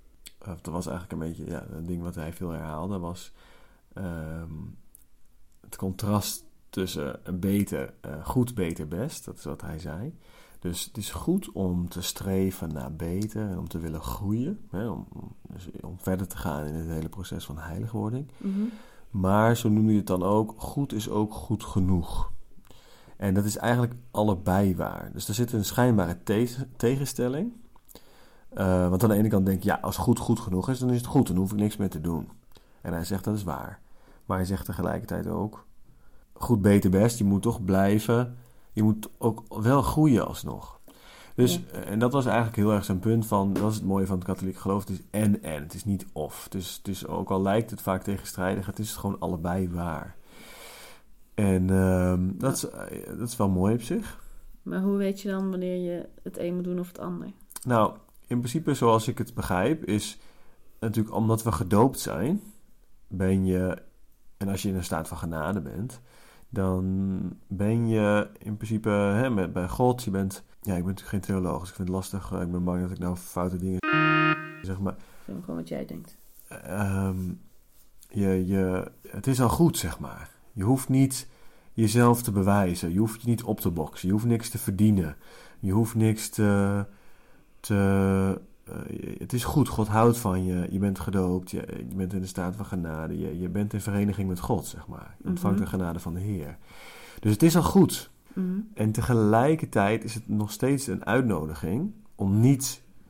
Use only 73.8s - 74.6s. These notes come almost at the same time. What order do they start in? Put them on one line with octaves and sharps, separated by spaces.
D#4 F4 D#3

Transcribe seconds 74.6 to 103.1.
zeg, maar... Zeg gewoon wat jij denkt. Um, je, je, het is al goed, zeg maar. Je hoeft niet jezelf te bewijzen, je hoeft je niet op te boksen, je hoeft niks te verdienen, je hoeft niks te... te uh, het is goed, God houdt van je, je bent gedoopt, je, je bent in de staat van genade, je, je bent in vereniging met God, zeg maar. Je ontvangt Mhm. de genade van de Heer. Dus het is al goed. Mhm. En tegelijkertijd is het nog steeds een uitnodiging om niet,